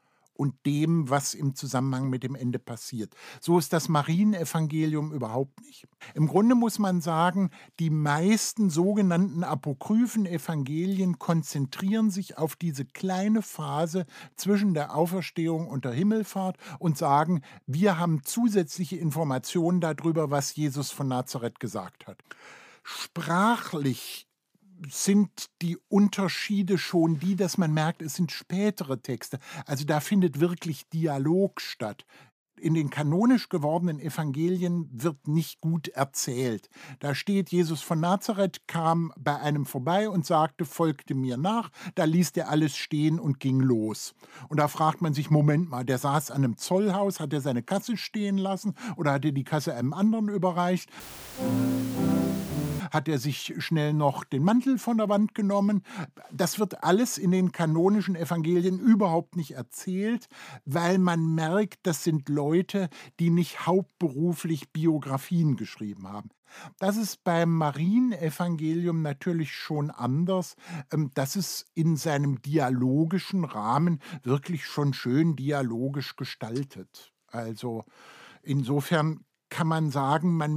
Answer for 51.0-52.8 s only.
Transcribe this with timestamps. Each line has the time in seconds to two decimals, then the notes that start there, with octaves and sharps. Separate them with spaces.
51.36 A#2 G3 C4
51.92 G2 E3 G3 C4
52.49 E2 D3